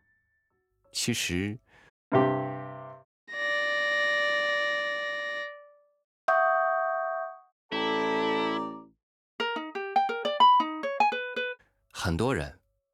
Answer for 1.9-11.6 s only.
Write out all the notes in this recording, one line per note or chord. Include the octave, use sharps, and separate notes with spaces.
G2 C3 G4
D5 A#6
E5 F#5 C#6 D#6 G6
A1 E4 A4 D5 G5 A#5
A#4
D#4
G4
G5
A#4
D5
B5
D#4
C#5
G#5
B4
B4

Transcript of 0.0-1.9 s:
其实，